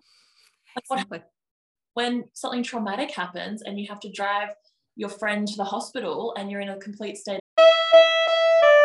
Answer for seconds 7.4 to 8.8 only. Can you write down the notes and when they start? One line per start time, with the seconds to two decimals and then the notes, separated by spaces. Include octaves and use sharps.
7.58 E5
7.93 E5
8.27 E5
8.62 D5